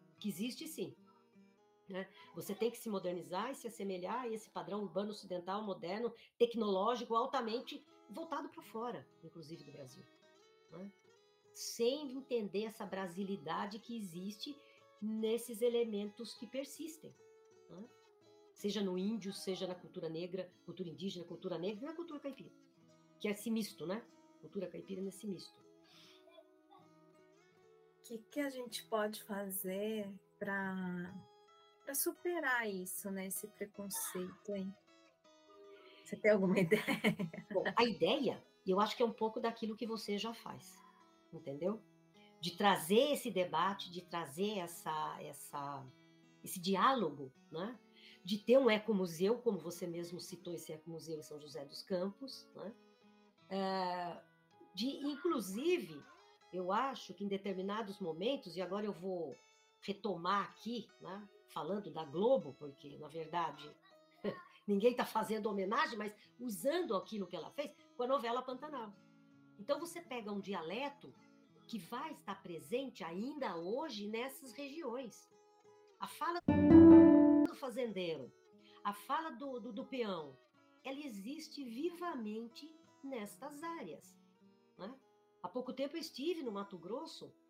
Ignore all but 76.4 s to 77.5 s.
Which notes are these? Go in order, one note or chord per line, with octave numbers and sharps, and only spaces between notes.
D4
E4
D4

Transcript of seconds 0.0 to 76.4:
que existe sim. Né? Você tem que se modernizar e se assemelhar a esse padrão urbano ocidental, moderno, tecnológico, altamente voltado para fora, inclusive do Brasil. Né? Sem entender essa brasilidade que existe nesses elementos que persistem. Né? Seja no índio, seja na cultura negra, cultura indígena, cultura negra e na cultura caipira. Que é esse misto, né? Cultura caipira nesse misto que, que a gente pode fazer para superar isso, né? Esse preconceito aí? Você tem alguma ideia? Bom, a ideia, eu acho que é um pouco daquilo que você já faz, entendeu? De trazer esse debate, de trazer essa, essa, esse diálogo, né? De ter um ecomuseu, como você mesmo citou esse ecomuseu em São José dos Campos, né? É, de, inclusive, eu acho que em determinados momentos, e agora eu vou retomar aqui, né, falando da Globo, porque, na verdade, ninguém está fazendo homenagem, mas usando aquilo que ela fez com a novela Pantanal. Então, você pega um dialeto que vai estar presente ainda hoje nessas regiões. A fala